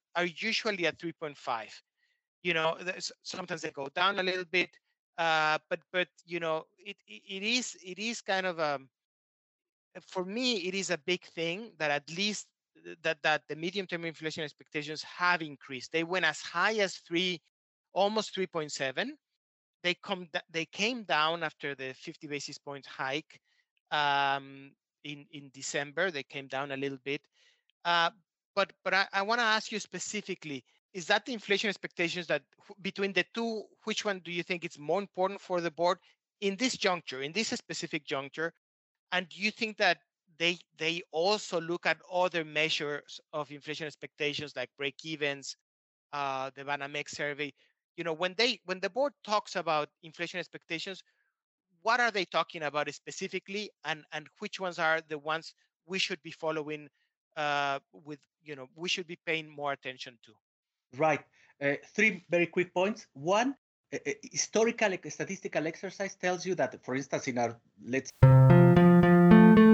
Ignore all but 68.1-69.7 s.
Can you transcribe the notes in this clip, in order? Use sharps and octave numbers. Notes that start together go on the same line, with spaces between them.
C3
F3
F3
F3
A3
A3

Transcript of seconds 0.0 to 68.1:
are usually at 3.5. You know, sometimes they go down a little bit, uh, but but you know it, it is it is kind of a um, for me it is a big thing that at least that that the medium-term inflation expectations have increased. They went as high as three, almost 3.7. They come they came down after the 50 basis point hike um, in in December. They came down a little bit, uh, but but I, I want to ask you specifically: Is that the inflation expectations that between the two, which one do you think is more important for the board in this juncture, in this specific juncture? And do you think that they they also look at other measures of inflation expectations like break evens, uh, the Banamex survey. You know, when they when the board talks about inflation expectations, what are they talking about specifically, and and which ones are the ones we should be following uh, with you know we should be paying more attention to. Right. Uh, three very quick points. One, uh, historical statistical exercise tells you that, for instance, in our let's